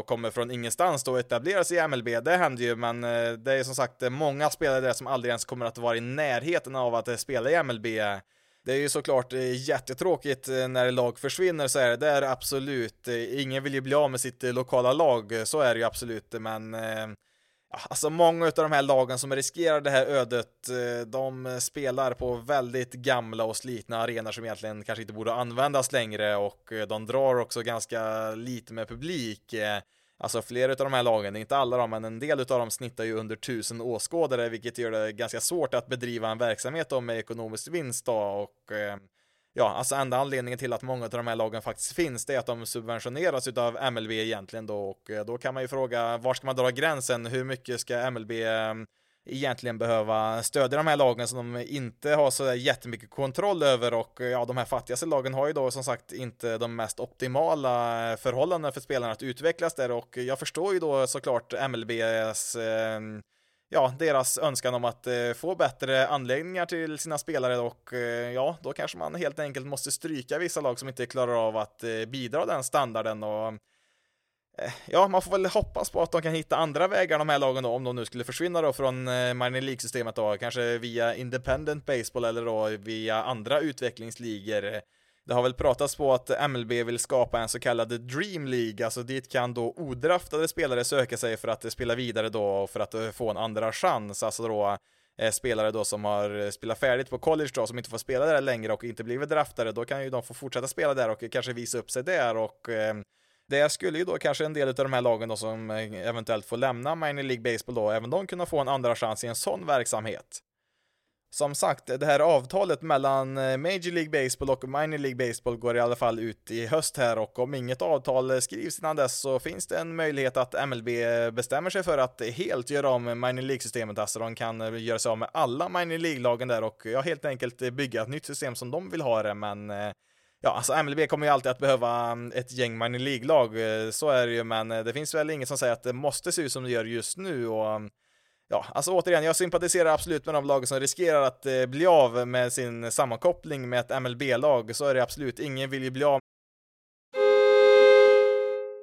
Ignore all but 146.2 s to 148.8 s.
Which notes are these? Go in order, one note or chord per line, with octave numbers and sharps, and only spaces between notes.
G#4 C5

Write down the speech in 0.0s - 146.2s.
kommer från ingenstans då och etablerar sig i MLB, det händer ju, men eh, det är som sagt eh, många spelare där som aldrig ens kommer att vara i närheten av att eh, spela i MLB. Det är ju såklart eh, jättetråkigt när lag försvinner så är det, det är absolut, ingen vill ju bli av med sitt lokala lag, så är det ju absolut, men Alltså många av de här lagen som riskerar det här ödet, eh, de spelar på väldigt gamla och slitna arenor som egentligen kanske inte borde användas längre och eh, de drar också ganska lite med publik. Eh, alltså flera av de här lagen, inte alla dem, men en del av dem snittar ju under tusen åskådare, vilket gör det ganska svårt att bedriva en verksamhet med ekonomisk vinst då och ja, alltså enda anledningen till att många av de här lagen faktiskt finns, det är att de subventioneras av MLB egentligen då och eh, då kan man ju fråga var ska man dra gränsen? Hur mycket ska MLB eh, egentligen behöva stödja de här lagen som de inte har så jättemycket kontroll över och eh, ja, de här fattigaste lagen har ju då som sagt inte de mest optimala förhållanden för spelarna att utvecklas där och jag förstår ju då såklart MLBs eh, ja, deras önskan om att eh, få bättre anläggningar till sina spelare och eh, ja, då kanske man helt enkelt måste stryka vissa lag som inte klarar av att eh, bidra den standarden och eh, Ja, man får väl hoppas på att de kan hitta andra vägar de här lagen då, om de nu skulle försvinna då från eh, minor League-systemet då, kanske via independent baseball eller då via andra utvecklingsligor eh, det har väl pratats på att MLB vill skapa en så kallad Dream League, alltså dit kan då odraftade spelare söka sig för att spela vidare då och för att eh, få en andra chans, alltså då eh, spelare då som har eh, spelat färdigt på college då, som inte får spela där längre och inte blivit draftade, då kan ju de få fortsätta spela där och kanske visa upp sig där och eh, det skulle ju då kanske en del av de här lagen då som eventuellt får lämna Minor League Baseball då, även de kunna få en andra chans i en sån verksamhet. Som sagt, det här avtalet mellan eh, Major League Baseball och Minor League Baseball går i alla fall ut i höst här och om inget avtal skrivs innan dess så finns det en möjlighet att MLB bestämmer sig för att helt göra om Minor League-systemet, alltså de kan eh, göra sig av med alla Minor League-lagen där och ja, helt enkelt eh, bygga ett nytt system som de vill ha det, men Ja, alltså MLB kommer ju alltid att behöva mm, ett gäng minor League-lag, så är det ju, men det finns väl inget som säger att det måste se ut som det gör just nu och mm, ja, alltså återigen, jag sympatiserar absolut med de lag som riskerar att eh, bli av med sin sammankoppling med ett MLB-lag, så är det absolut, ingen vill ju bli av